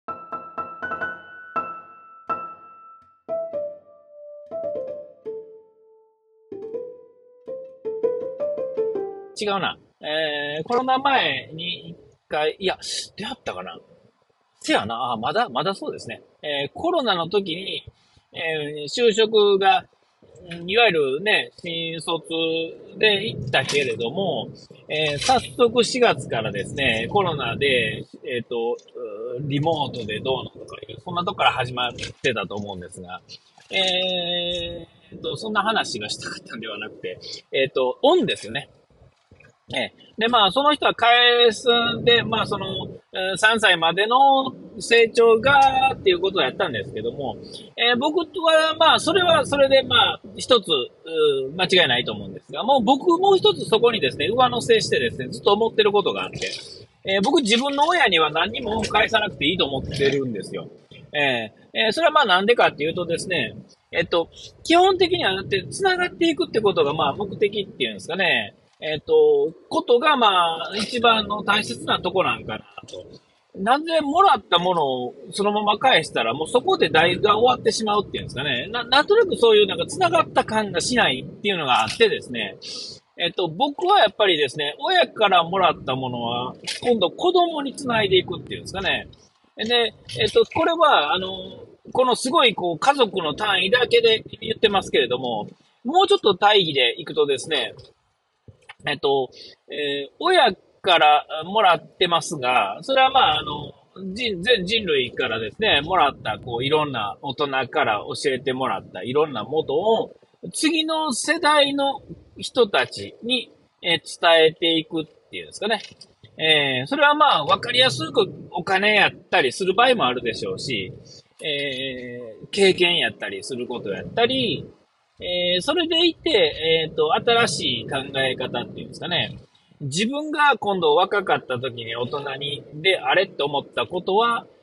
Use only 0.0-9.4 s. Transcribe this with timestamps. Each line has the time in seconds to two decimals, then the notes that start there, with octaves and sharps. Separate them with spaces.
0.08 E6
0.32 E6
0.58 E6
0.82 F#6
0.91 E6
1.01 F#6
1.56 E6
2.30 E6
3.29 E5
3.53 D5
4.51 E5
4.63 D5
4.75 C5
4.87 D5
5.26 A4
6.52 G4
6.62 A4
6.74 B4
7.47 C5
7.85 A4
8.03 B4
8.21 C5
8.40 D5
8.57 C5
8.77 A4
8.95 G4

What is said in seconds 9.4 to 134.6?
違うな。えー、コロナ前に一回、いや、出会ったかな？せやな、あ、まだ、まだそうですね。えー、コロナの時に、えー、就職が、いわゆるね、新卒で行ったけれども、えー、早速4月からですね、コロナで、えっ、ー、と、リモートでどうのとかいう、そんなとこから始まってたと思うんですが、えー、と、そんな話がしたかったんではなくて、えっ、ー、と、オンですよね。えで、まあ、その人は返すんで、まあ、その、3歳までの成長が、っていうことをやったんですけども、えー、僕は、まあ、それは、それで、まあ、一つ、間違いないと思うんですが、もう僕もう一つそこにですね、上乗せしてですね、ずっと思ってることがあって、えー、僕自分の親には何にも返さなくていいと思ってるんですよ。えー、えー、それはまあなんでかっていうとですね、えっと、基本的にはだって繋がっていくってことがまあ目的っていうんですかね。えっ、と、ことが、まあ、一番の大切なとこなんかなと。なぜもらったものをそのまま返したら、もうそこで代が終わってしまうっていうんですかね。な、なんとなくそういうなんか繋がった感がしないっていうのがあってですね。えっと、僕はやっぱりですね、親からもらったものは、今度子供に繋いでいくっていうんですかね。で、えっと、これは、あの、このすごい、こう、家族の単位だけで言ってますけれども、もうちょっと大義でいくとですね、えっと、えー、親からもらってますが、それはまあ、あの、人、全人類からですね、もらった、こう、いろんな大人から教えてもらったいろんなものを、次の世代の人たちに、え、伝えていくっていうんですかね。えー、それはまあ、わかりやすくお金やったりする場合もあるでしょうし、えー、経験やったりすることやったり、えー、それでいて、えっ、と、新しい考え方っていうんですかね。自分が今度若かった時に大人に、で、あれって思ったことは、